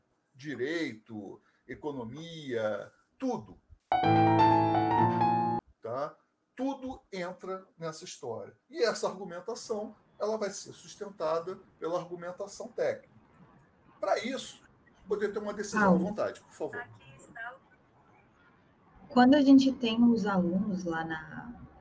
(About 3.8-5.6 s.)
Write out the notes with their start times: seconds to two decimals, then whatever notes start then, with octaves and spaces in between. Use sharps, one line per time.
3.92 F#5
4.03 A2 E3 G5
4.16 G5
4.27 A#5
4.39 A5
4.51 G#5
4.75 F#5
4.91 A#5
4.98 A#2 F3 A5
5.21 G#5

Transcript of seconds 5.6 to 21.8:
tá? tudo entra nessa história. E essa argumentação ela vai ser sustentada pela argumentação técnica. Para isso, poder ter uma decisão à vontade, por favor. Quando a gente tem os alunos lá na,